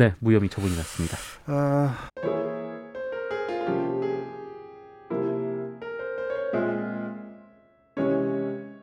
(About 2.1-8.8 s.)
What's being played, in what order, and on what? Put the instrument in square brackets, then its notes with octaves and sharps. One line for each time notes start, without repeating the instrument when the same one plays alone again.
[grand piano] C5
[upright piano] E3 A#3 E4 G#4 [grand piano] C#5
[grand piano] C5
A#4
G#4
F4
F4
[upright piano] C3 F3 A#3 C#4 [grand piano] G4
[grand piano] G#4
[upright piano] C3 F3 A#3 E4
[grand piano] A#4
C5
C5
C#5
C5
[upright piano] A#2 G#3 C4 F4 G#4 [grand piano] E5
[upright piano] C3 E3 G#3 C#4 [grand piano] C#5